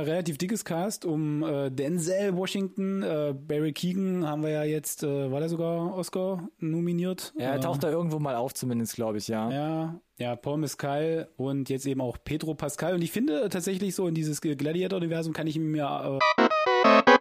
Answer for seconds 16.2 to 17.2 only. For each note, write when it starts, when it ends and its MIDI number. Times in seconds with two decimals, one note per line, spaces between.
16.21 16.32 75
16.21 16.32 83
16.21 16.32 86
16.38 16.47 58
16.38 16.47 60
16.38 16.47 64
16.38 16.47 66
16.51 16.64 75
16.66 16.83 66
16.66 16.83 71
16.84 17.00 57
16.84 17.00 60
16.84 17.00 73
16.84 17.00 75
16.84 17.00 76
17.07 17.16 59
17.07 17.16 60
17.07 17.16 68
17.07 17.16 71
17.07 17.16 73
17.07 17.16 79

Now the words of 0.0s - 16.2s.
relativ dickes Cast um äh, Denzel Washington, äh, Barry Keegan haben wir ja jetzt, äh, war der sogar Oscar nominiert? Ja, er taucht da irgendwo mal auf, zumindest, glaube ich, ja. Ja, ja, Paul Mescal und jetzt eben auch Pedro Pascal. Und ich finde tatsächlich so in dieses Gladiator-Universum kann ich mir